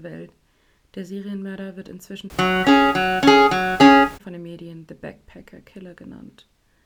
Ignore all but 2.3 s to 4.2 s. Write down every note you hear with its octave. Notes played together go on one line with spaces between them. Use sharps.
F#3
C#4 G#4
F#3
C#4 G#4
F#3
C#4 G#4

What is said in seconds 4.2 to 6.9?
von den Medien The Backpacker Killer genannt.